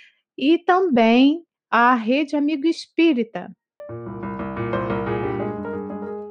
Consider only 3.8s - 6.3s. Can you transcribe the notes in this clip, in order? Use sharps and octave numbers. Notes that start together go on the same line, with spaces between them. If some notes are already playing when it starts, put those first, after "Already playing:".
Already playing: D5
A#2
C2
C2
C2
A#2
C2 C5
C2 A#4
A#2 G#4
G2 G4
G#3 G#4
G2
A#4
G2 G#4
G#3 G#4
A#4
G#4